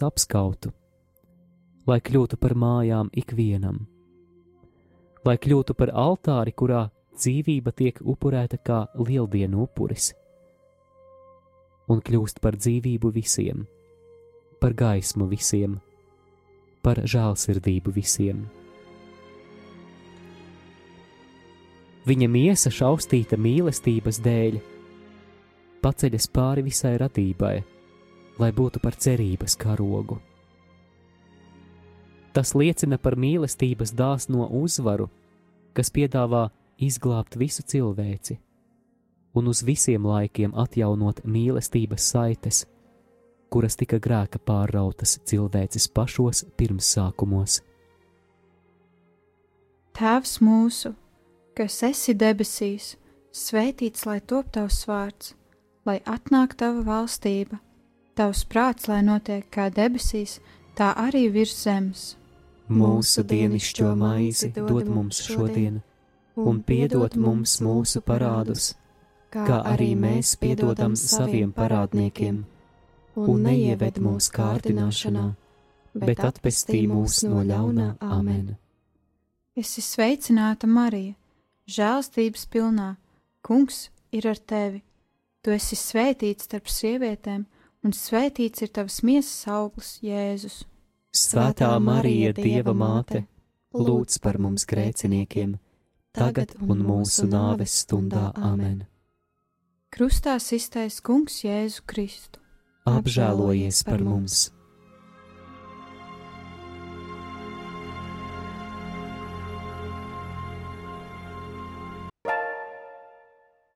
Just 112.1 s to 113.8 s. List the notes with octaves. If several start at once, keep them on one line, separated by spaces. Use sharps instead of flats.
A#4 C#5 D#5 F5 A5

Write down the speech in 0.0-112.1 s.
apskautu, lai kļūtu par mājām ikvienam, lai kļūtu par altāri, kurā dzīvība tiek upurēta kā lieldienu upuris un kļūst par dzīvību visiem, par gaismu visiem, par žēlsirdību visiem. Viņa miesa šaustīta mīlestības dēļ, paceļas pāri visai radībai, lai būtu par cerības karogu. Tas liecina par mīlestības dāsno uzvaru, kas piedāvā izglābt visu cilvēci un uz visiem laikiem atjaunot mīlestības saites, kuras tika grēka pārrautas cilvēces pašos pirmsākumos. Tēvs mūsu, kas esi debesīs, svētīts lai top tavs vārds, lai atnāk tava valstība, tavs prāts, lai notiek kā debesīs, tā arī virs zemes. Mūsu dienascho maizi dod mums šodien, un piedod mums mūsu parādus kā arī mēs piedodam saviem parādniekiem, un neieved mūsu kārdināšanā, bet atpestī mūs no ļaunā amen. Es esmu sveicināta Marija, žēlstības pilnā, Kungs ir ar tevi. Tu esi svētīts starp sievietēm, un svētīts ir tavs miesas auglis, Jēzus. Svētā Marija, Dieva māte, lūdz par mums grēciniekiem, tagad un mūsu nāves stundā amen. Krustā iztais Kungs Jēzu Kristu. Apžēlojies par mums!